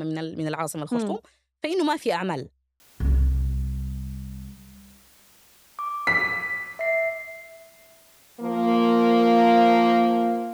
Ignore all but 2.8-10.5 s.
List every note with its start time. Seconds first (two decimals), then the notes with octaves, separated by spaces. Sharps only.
3.00 C2 G3
5.79 D6
6.07 B6
6.79 E5 C7
8.41 F3 A#3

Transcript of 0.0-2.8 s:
من من العاصمة الخرطوم فإنه ما في أعمال.